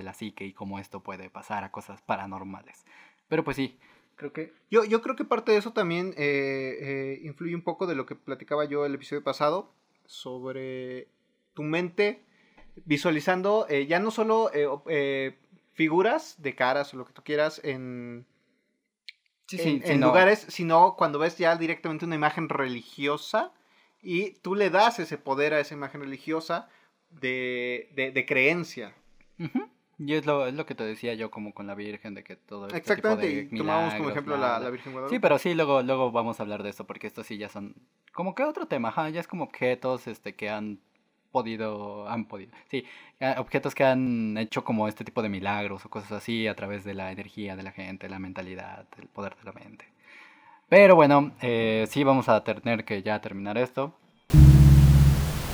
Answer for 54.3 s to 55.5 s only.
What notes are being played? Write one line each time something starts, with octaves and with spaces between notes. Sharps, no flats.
C#2 D#3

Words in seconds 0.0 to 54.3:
de la psique y cómo esto puede pasar a cosas paranormales. Pero pues sí, creo que... Yo, yo creo que parte de eso también eh, eh, influye un poco de lo que platicaba yo el episodio pasado sobre tu mente visualizando eh, ya no solo eh, eh, figuras de caras o lo que tú quieras en, Sí, en, sí, sí, en no. lugares, sino cuando ves ya directamente una imagen religiosa y tú le das ese poder a esa imagen religiosa de, de, de creencia. Y es lo, es lo que te decía yo como con la Virgen, de que todo este Exactamente, tipo de y tomamos como ejemplo la, la Virgen Guadalupe. Sí, pero sí, luego, luego vamos a hablar de esto, porque estos sí ya son como que otro tema, ya es como objetos este, que han podido, han podido, sí, eh, objetos que han hecho como este tipo de milagros o cosas así a través de la energía de la gente, la mentalidad, el poder de la mente. Pero bueno, eh, sí vamos a tener que ya terminar esto.